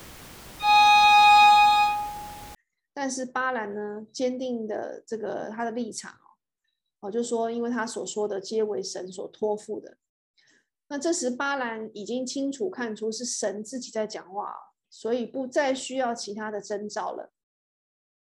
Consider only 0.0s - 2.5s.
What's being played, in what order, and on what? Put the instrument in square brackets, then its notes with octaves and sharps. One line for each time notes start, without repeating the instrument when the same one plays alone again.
[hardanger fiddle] G#5 D#6